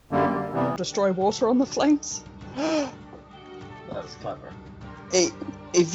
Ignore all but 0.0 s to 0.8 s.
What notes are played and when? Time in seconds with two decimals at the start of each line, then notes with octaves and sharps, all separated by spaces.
0.11 F#2 D3 G3 A#3
0.52 C3 E3 G3 B3